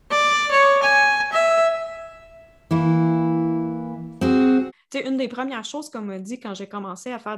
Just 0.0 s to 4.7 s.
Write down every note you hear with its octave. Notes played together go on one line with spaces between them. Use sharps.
D5
C#5
G#5
E5
E3 A#3 E4
C4 F#4 G#4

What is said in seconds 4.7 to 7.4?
une des premières choses qu'on m'a dit quand j'ai commencé à faire